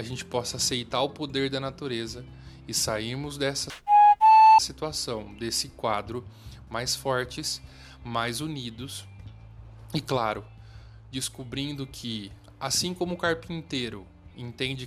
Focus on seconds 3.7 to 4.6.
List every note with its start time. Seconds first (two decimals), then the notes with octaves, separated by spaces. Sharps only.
3.88 G#5
4.21 A5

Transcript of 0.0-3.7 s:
gente possa aceitar o poder da natureza e sairmos dessa